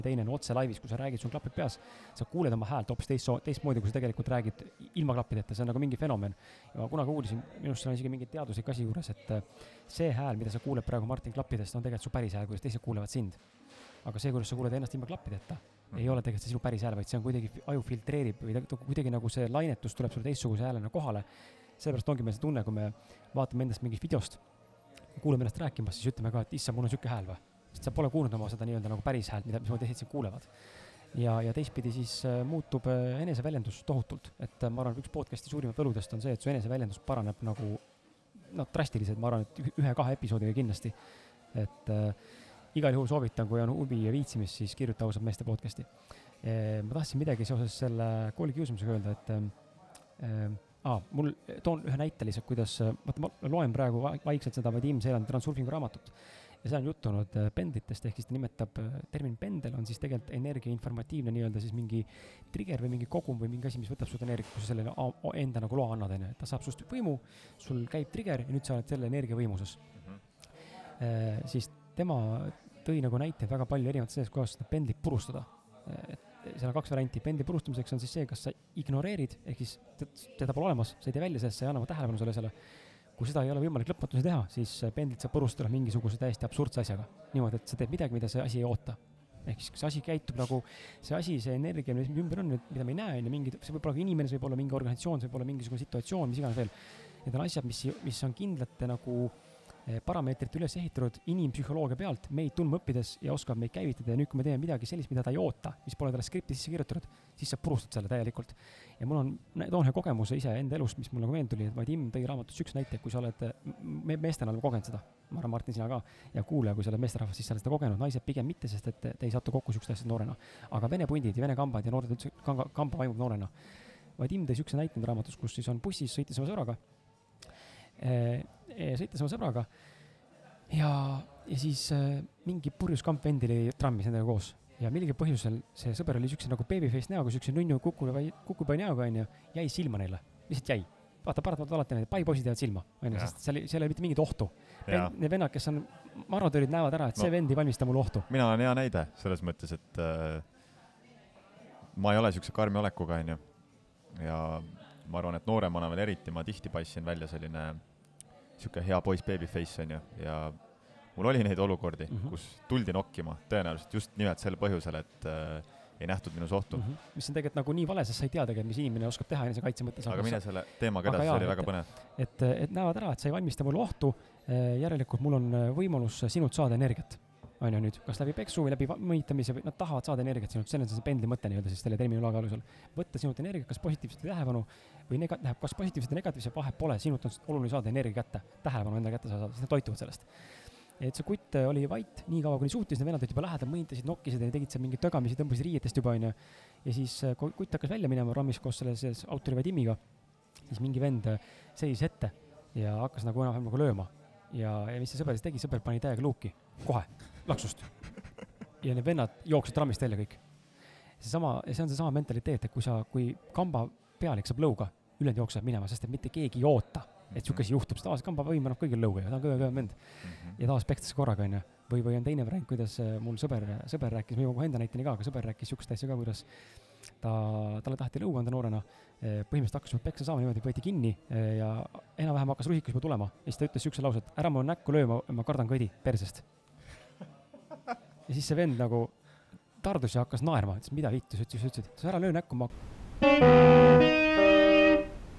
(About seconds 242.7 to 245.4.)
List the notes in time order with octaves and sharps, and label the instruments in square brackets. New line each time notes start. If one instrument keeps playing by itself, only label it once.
[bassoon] C#4 [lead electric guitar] D4
[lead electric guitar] D#2 [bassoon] B3
[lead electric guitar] D#4
[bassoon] G3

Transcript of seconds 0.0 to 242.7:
teine on otse laivis, kui sa räägid, sul klapid peas. sa kuuled oma häält hoopis teist, teistmoodi, kui sa tegelikult räägid ilma klappideta, see on nagu mingi fenomen. ja ma kunagi uurisin, minu arust seal on isegi mingi teaduslik asi juures, et äh, see hääl, mida sa kuuled praegu Martin klappidest, on tegelikult su päris hääl, kuidas teised kuulevad sind. aga see, kuidas sa kuuled ennast ilma klappideta mm, -hmm. ei ole tegelikult see sinu päris hääl, vaid see on kuidagi, aju filtreerib või ta kuidagi nagu see lainetus tuleb sulle teistsuguse häälena kohale. sellepärast ongi meil see tunne, kui me vaatame endast mingist videost, kuuleme ennast rääkimas, siis ütleme ka, et issand, mul on sihuke hääl või. sest sa pole kuulnud oma seda nii-öelda nagu päris häält, mida, mismoodi teised sind kuulevad ja, ja teistpidi siis äh, muutub äh, eneseväljendus tohutult, et äh, ma arvan, üks podcast'i suurimat võludest on see, et su eneseväljendus paraneb nagu noh, drastiliselt, ma arvan, et ühe-kahe episoodiga kindlasti. Et äh, igal juhul soovitan, kui on huvi ja viitsimist, siis kirjuta ausalt meeste podcast'i e,. ma tahtsin midagi seoses selle koolikiusamisega öelda, et äh, aa, mul, toon ühe näite lihtsalt, kuidas, vaata ma loen praegu vaikselt seda Vadim Seelandi Transurfingu raamatut ja seal on juttu olnud pendlitest, ehk siis ta nimetab, termin pendel on siis tegelikult energia informatiivne nii-öelda siis mingi trigger või mingi kogum või mingi asi, mis võtab sult energiat, kui sa sellele enda nagu loa annad, onju, ta saab sinust võimu, sul käib trigger ja nüüd sa oled selle energia võimuses. Siis tema tõi nagu näiteid väga palju erinevates selles kohas, seda pendlit purustada. et seal on kaks varianti, pendli purustamiseks on siis see, kas sa ignoreerid, ehk siis teda pole olemas, sa ei tee välja sellest, sa ei anna tähelepanu sellele asjale kui seda ei ole võimalik lõpmatuseni teha, siis pendlit saab purustada mingisuguse täiesti absurdse asjaga. niimoodi, et sa teed midagi, mida see asi ei oota. ehk siis, see asi käitub nagu, see asi, see energia, mis ümber on, mida me ei näe, on ju, mingi, see võib olla ka inimene, see võib olla mingi organisatsioon, see võib olla mingisugune situatsioon, mis iganes veel. Need on asjad, mis, mis on kindlate nagu Eh, parameetrite üles ehitatud inimpsühholoogia pealt meid tundma õppides ja oskab meid käivitada ja nüüd, kui me teeme midagi sellist, mida ta ei oota, mis pole talle skripti sisse kirjutatud, siis sa purustad selle täielikult. ja mul on, toon ühe kogemuse ise enda elust, mis mul nagu meelde tuli, et Vadim tõi raamatus üks näite, kui sa oled, me meestena oleme kogenud seda, ma arvan, Martin, sina ka, ja kuulaja, kui sa oled meesterahvas, siis sa oled seda kogenud, naised pigem mitte, sest et te ei satu kokku siukeste asjadega noorena. aga vene pundid ja vene kambad ja noored üldse, kamba, kamba vaimub noorena. Vadim tõi siukse näite raamatus, kus siis on bussis, sõitis oma sõbraga Eh, eh, sõites oma sõbraga ja, ja siis äh, mingi purjus kamp vend oli trammis nendega koos ja mingil põhjusel see sõber oli siukse nagu babyface näoga, siukse nunnu kukupai, kukupai näoga onju, jäi silma neile, lihtsalt jäi. vaata, paratamatult alati need paipoisid jäävad silma, onju, sest seal, seal ei ole mitte mingit ohtu. Need vennad, kes on marodöörid, näevad ära, et no, see vend ei valmista mulle ohtu. mina olen hea näide selles mõttes, et äh, ma ei ole siukse karmi olekuga, onju. ja ma arvan, et nooremana veel eriti, ma tihti paistsin välja selline niisugune hea poiss babyface, on ju, ja mul oli neid olukordi mm, -hmm. kus tuldi nokkima tõenäoliselt just nimelt sel põhjusel, et äh, ei nähtud minus ohtu mm. -hmm. mis on tegelikult nagu nii vale, sest sa ei tea tegelikult, mis inimene oskab teha enesekaitse mõttes. aga mine selle teemaga edasi, see oli väga põnev. et, et näevad ära, et sa ei valmista mulle ohtu, äh, järelikult mul on äh, võimalus sinult saada energiat on ju nüüd, kas läbi peksu või läbi mõnitamise või nad tahavad saada energiat sinult, see on see pendli mõte nii-öelda siis selle terminoloogia alusel. võtta sinult energiat, kas positiivset või tähelepanu või nega-, tähendab, kas positiivset ja negatiivset vahet pole, sinult on oluline saada energia kätte, tähelepanu endale kätte saada, sest nad toituvad sellest. et see kutt oli vait nii kaua, kuni suutis, need vennad olid juba lähedal, mõnitasid, nokkisid ja tegid seal mingeid tögamisi, tõmbasid riietest juba, onju. ja siis äh, kutt hakkas välja minema rammis koos selle, selle autori Vadimiga, siis mingi vend äh, seisis ette ja hakkas nagu enam-vähem nagu lööma ja, ja mis see sõber siis tegi, sõber pani täiega luuki, kohe, laksust. ja need vennad jooksid trammist välja kõik. seesama, see on seesama mentaliteet, et kui sa, kui kamba pealik saab lõuga, ülejäänud jooksevad minema, sest et mitte keegi ei oota, et sihuke asi juhtub, sest tavaliselt kamba võim annab kõigile lõuga ja ta on kõige kõvem vend mm. -hmm. ja tavaliselt pekstakse korraga, onju. või, või on teine variant, kuidas äh, mul sõber, sõber rääkis, ma jõuan kohe enda näiteni ka, aga sõber rääkis sihukest asja ka, kuidas ta, talle taheti lõuga anda noorena. Eh, põhimõtteliselt hakkas peksa saama niimoodi, võeti kinni eh, ja enam-vähem hakkas rusikas juba tulema. ja siis ta ütles siukse lause, et ära mu näkku löö, ma, ma kardan kõdi persest ja siis see vend nagu tardus ja hakkas naerma, ütles mida vittu, sa ütlesid, ütlesid, sa ära löö näkku, ma